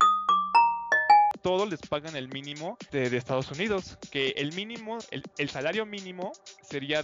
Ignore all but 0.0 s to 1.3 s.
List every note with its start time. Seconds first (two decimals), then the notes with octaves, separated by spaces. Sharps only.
0.01 D#6
0.29 D6
0.55 A#5
0.92 D#5
1.10 G#5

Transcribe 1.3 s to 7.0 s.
todos les pagan el mínimo de, Estados Unidos. Que el mínimo, el, salario mínimo sería